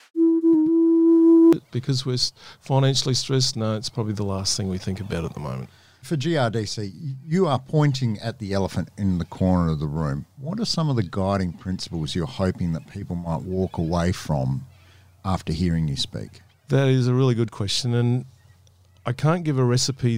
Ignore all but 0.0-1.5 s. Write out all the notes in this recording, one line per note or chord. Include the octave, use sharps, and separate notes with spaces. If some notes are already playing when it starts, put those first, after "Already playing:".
E4
E4
D#4
E4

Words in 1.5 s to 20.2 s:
it because we're financially stressed? No, it's probably the last thing we think about at the moment. For GRDC, you are pointing at the elephant in the corner of the room. What are some of the guiding principles you're hoping that people might walk away from after hearing you speak? That is a really good question. And I can't give a recipe